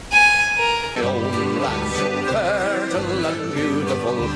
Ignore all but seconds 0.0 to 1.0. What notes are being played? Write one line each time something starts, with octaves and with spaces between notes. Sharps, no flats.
G#5
A#4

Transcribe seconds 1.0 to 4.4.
own land, so fertile and beautiful,